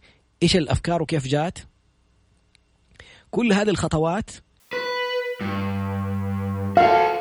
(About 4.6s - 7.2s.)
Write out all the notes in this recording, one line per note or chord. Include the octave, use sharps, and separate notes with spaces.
B4
G2
F#4 A4 F5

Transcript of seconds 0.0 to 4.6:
إيش الأفكار وكيف جات كل هذه الخطوات